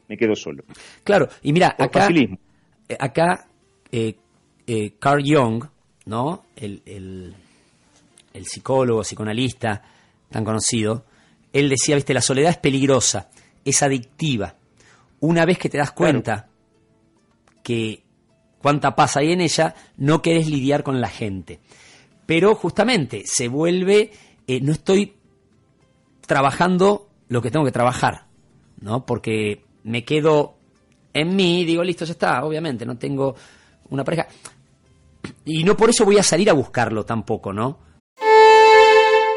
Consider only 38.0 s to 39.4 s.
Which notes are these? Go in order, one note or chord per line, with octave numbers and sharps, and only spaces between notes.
A4 C5